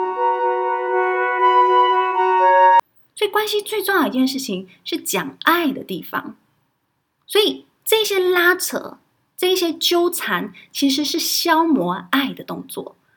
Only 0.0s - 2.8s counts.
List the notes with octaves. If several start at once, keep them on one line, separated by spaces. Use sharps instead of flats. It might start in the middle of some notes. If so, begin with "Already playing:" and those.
Already playing: F#4 A#5
B4
F#4
B4
F#4
B4
F#4 B5
F#4
F#4
F#4 A#5
C#5